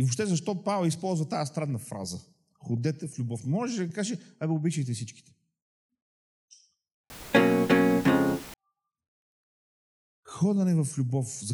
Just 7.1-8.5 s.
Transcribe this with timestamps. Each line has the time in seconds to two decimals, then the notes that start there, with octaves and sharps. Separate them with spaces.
7.35 B2 F#3 A#3 C#4
7.70 B2 F#3 A#3 C#4
8.05 F2 C#3 F3 G#3